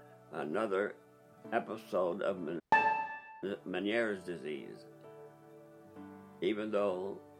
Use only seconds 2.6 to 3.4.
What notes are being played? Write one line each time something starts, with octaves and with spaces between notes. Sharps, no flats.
A5